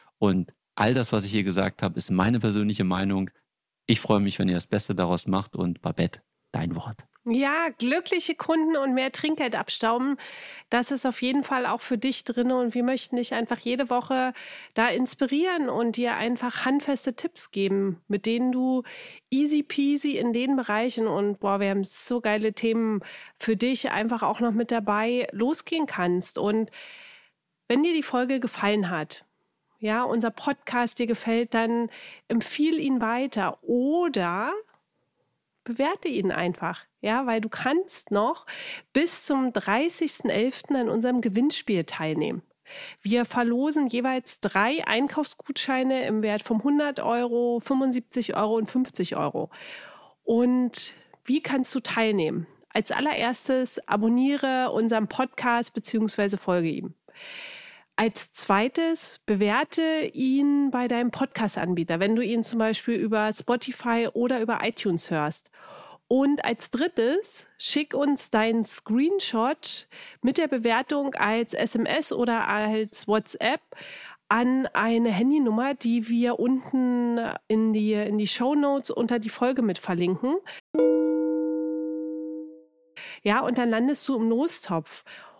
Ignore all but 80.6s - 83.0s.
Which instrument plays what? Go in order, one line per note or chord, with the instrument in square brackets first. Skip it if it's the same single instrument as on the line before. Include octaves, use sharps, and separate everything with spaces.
[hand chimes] D#4 B4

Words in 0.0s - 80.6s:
Und all das, was ich hier gesagt habe, ist meine persönliche Meinung. Ich freue mich, wenn ihr das Beste daraus macht und Babette, dein Wort. Ja, glückliche Kunden und mehr Trinkgeld abstauben, das ist auf jeden Fall auch für dich drin und wir möchten dich einfach jede Woche da inspirieren und dir einfach handfeste Tipps geben, mit denen du easy peasy in den Bereichen und boah, wir haben so geile Themen für dich einfach auch noch mit dabei losgehen kannst und wenn dir die Folge gefallen hat, ja, unser Podcast dir gefällt, dann empfiehl ihn weiter oder bewerte ihn einfach, ja, weil du kannst noch bis zum 30.11. an unserem Gewinnspiel teilnehmen. Wir verlosen jeweils drei Einkaufsgutscheine im Wert von 100 Euro, 75 Euro und 50 Euro. Und wie kannst du teilnehmen? Als allererstes abonniere unseren Podcast bzw. folge ihm. Als zweites bewerte ihn bei deinem Podcast-Anbieter, wenn du ihn zum Beispiel über Spotify oder über iTunes hörst. Und als drittes, schick uns deinen Screenshot mit der Bewertung als SMS oder als WhatsApp an eine Handynummer, die wir unten in die, in die Show Notes unter die Folge mit verlinken.